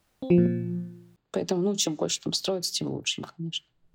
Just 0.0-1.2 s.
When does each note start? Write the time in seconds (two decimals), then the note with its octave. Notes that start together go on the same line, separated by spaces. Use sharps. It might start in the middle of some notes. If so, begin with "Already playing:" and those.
0.22 C4
0.30 F3
0.38 A#2
0.46 F3